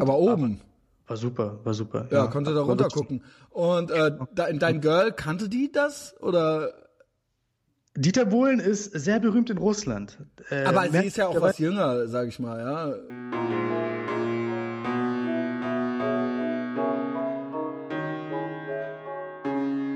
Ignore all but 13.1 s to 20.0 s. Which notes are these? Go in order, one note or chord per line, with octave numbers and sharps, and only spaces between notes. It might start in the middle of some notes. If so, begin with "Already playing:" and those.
Already playing: B2
A#2 E4 B4 D#5 F#5 A#5
G#2
F#4 A#4 E5 G#5
A#2 G#4 B4 D#5 A#5
C#5 F#5 A#5
B2 B4 F#5 B5
E4 B4 E5
B2 B4 E5 B5
B2 G#4 C#5 E5
D#4 F#4 B4 E5
C#3 A#4 C#5 E5 G#5 C#6
B4 E5 B5
D#4 A#4 D#5 A#5 C#6
D#3 D#4 F#4 C#5
E4 G#4 C#5 G#5 B5
G#4 C#5 E5
F#4 C#5 G#5 C#6
C#3 C#5 G#5 C#6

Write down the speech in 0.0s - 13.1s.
Aber oben. War super, war super. Ja, ja konnte da runter gucken. Und äh, dein Girl kannte die das oder Dieter Bohlen ist sehr berühmt in Russland. Äh, aber sie ist ja auch was jünger, sag ich mal, ja.